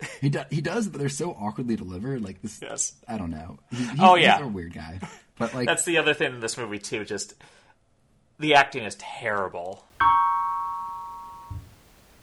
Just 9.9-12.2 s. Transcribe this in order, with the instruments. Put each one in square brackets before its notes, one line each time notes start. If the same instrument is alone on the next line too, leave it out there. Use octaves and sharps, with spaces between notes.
[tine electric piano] A#5 C#6 E6 G6